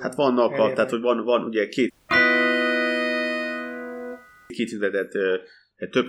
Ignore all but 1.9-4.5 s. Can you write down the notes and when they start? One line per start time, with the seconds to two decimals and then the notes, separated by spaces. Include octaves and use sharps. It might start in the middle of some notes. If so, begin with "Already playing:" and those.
2.11 B3 E4 F4 D#5 D#6 F#6 B6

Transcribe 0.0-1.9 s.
Hát vannak, a, tehát hogy van, van ugye két